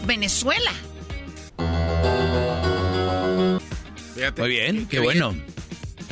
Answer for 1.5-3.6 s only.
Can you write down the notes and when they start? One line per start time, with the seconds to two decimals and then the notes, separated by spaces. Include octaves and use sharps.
1.59 E2
1.73 E2
1.88 E2
2.03 B2 G4
2.18 E2
2.33 B2
2.48 E2
2.63 F#2 F#4
2.77 F#2
2.93 F#3
3.08 F#2
3.22 F#2
3.38 F#3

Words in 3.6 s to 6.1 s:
Muy bien, qué, bueno.